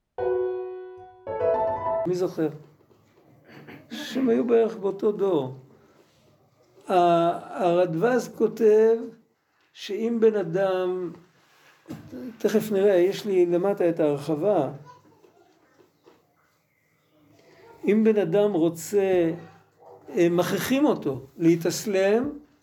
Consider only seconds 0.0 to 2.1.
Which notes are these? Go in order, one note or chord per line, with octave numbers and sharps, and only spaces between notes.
F#4 B4
A4 C#5
B4 E5
E5 A5
A5
B5
E5 A5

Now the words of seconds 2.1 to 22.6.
מי זוכר? שהם היו בערך באותו דור. הרדב"ז כותב שאם בן אדם, תכף נראה, יש לי למטה את ההרחבה, אם בן אדם רוצה, מכריחים אותו להתאסלם,